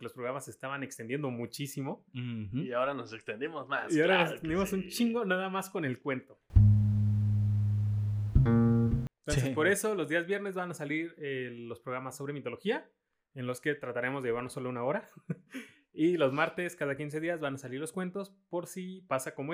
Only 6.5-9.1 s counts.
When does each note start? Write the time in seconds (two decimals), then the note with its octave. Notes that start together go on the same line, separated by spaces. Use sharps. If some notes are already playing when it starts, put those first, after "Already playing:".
6.56 G#2
8.35 C3
8.45 A#2
8.91 C3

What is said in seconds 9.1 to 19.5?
Entonces, Sí. por eso los días viernes van a salir eh, los programas sobre mitología, en los que trataremos de llevarnos solo una hora. y los martes, cada 15 días, van a salir los cuentos, por si pasa como